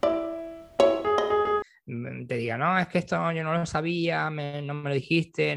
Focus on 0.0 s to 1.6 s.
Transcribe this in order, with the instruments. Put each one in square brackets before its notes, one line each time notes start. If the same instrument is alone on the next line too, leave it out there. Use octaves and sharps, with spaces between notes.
[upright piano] E4 [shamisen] D5
[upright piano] E4 [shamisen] C#5
[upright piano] G#4
[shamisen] D#5
[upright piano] G#4
G#4